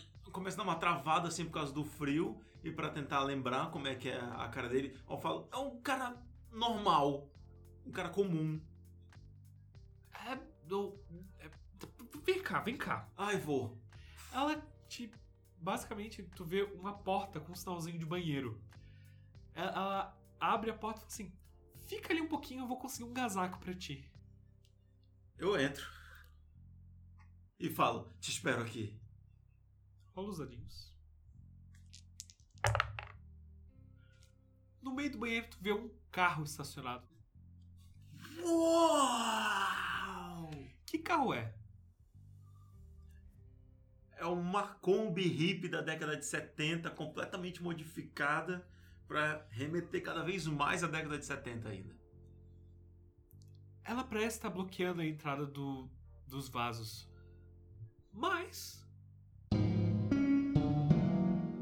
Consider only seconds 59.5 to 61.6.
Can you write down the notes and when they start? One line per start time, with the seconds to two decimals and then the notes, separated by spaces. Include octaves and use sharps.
59.51 G#2 B2 F3
60.11 C#4
60.55 D3
60.90 E3 F#3 G#3 A#3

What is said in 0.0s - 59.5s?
Começa a dar uma travada assim por causa do frio e pra tentar lembrar como é que é a cara dele. Eu falo, é um cara normal, um cara comum. É, do, é, vem cá, vem cá. Ai, vou. Ela te. Basicamente, tu vê uma porta com um sinalzinho de banheiro. Ela, ela abre a porta e fala assim: Fica ali um pouquinho, eu vou conseguir um casaco pra ti. Eu entro e falo, te espero aqui. Rola os dadinhos. No meio do banheiro, tu vê um carro estacionado. Uau! Que carro é? É uma Kombi hippie da década de 70, completamente modificada pra remeter cada vez mais à década de 70 ainda. Ela parece estar bloqueando a entrada do, dos vasos. Mas.